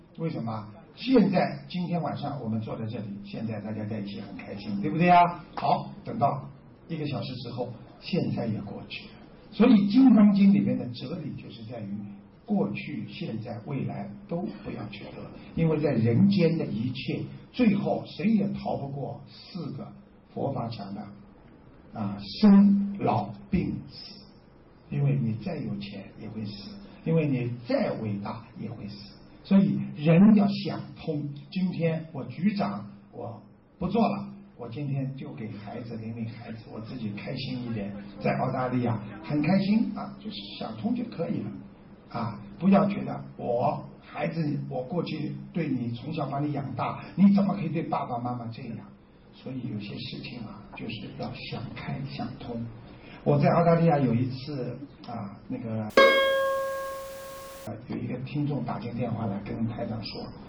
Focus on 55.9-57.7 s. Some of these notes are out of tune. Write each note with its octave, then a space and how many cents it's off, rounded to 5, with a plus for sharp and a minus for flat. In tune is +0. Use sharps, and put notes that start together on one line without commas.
C#5 -40